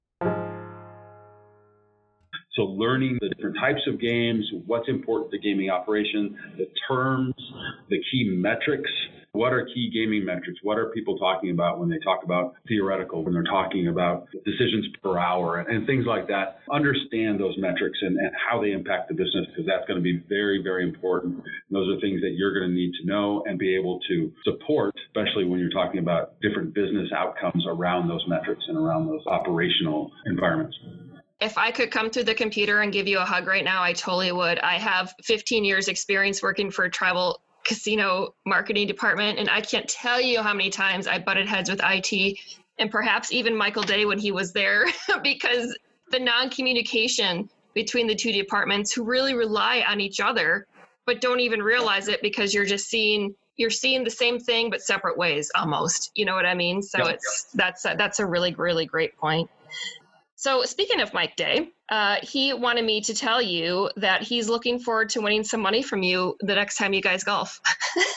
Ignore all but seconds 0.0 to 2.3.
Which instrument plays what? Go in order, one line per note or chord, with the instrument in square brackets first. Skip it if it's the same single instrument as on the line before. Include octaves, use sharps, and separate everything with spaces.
[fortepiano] G#2 F3